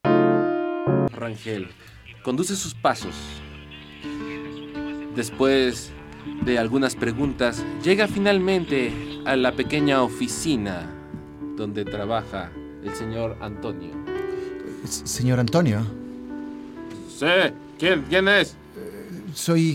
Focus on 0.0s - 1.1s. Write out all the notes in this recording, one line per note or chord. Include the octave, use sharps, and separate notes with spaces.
C#3 F#3 A3 D#4 F4
C#3 F#3 A3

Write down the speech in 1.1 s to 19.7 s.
Rangel conduce sus pasos. Después de algunas preguntas, llega finalmente a la pequeña oficina donde trabaja el señor Antonio. Señor Antonio, Sí, ¿quién? ¿Quién es? soy